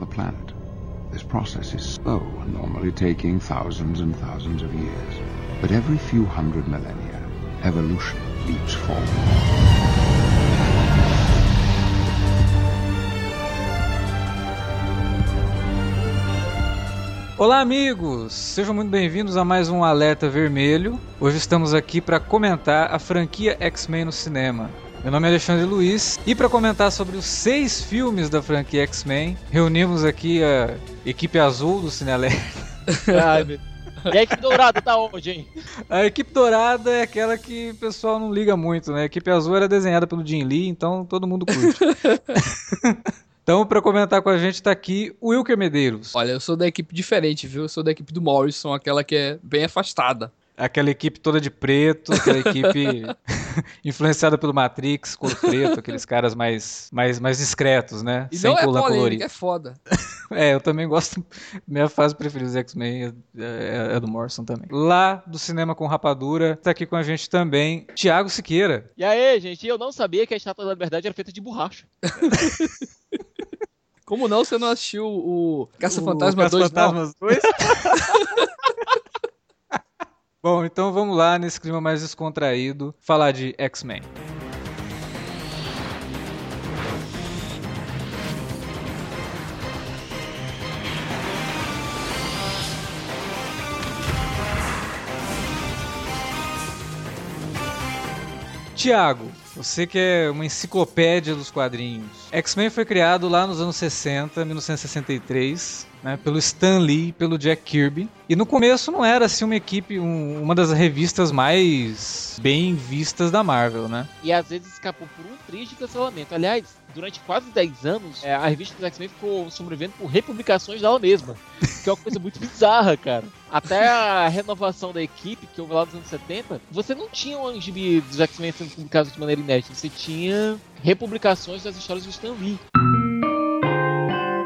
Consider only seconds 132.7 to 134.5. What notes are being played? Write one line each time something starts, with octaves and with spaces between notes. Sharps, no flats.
E2 B2 E6
A#3
D#4 D5
D3 F4 G#4 C5 G5 A#5
G3 F4 C5 F#5